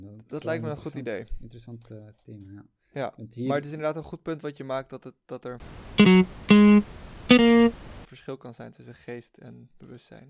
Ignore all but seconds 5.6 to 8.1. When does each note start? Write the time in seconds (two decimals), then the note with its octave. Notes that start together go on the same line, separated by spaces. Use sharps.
6.00 G#3
6.06 F#3
6.50 G#3
7.31 B3
7.39 A#3